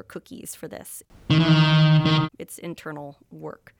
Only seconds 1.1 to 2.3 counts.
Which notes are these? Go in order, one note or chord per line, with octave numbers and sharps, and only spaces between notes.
D#3
E3
D#3
D#3